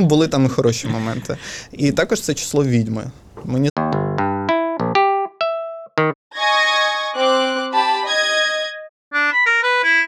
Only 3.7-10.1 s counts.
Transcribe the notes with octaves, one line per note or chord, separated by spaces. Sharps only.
D#2
G1
G2
E4
A#1
G4
E5
D#3
D#5 G#5 C#6 G#6 A#6
C4 D6 F#6
G4 A5 B5
D#5 G#6
D4
B5
A#4
B4
E4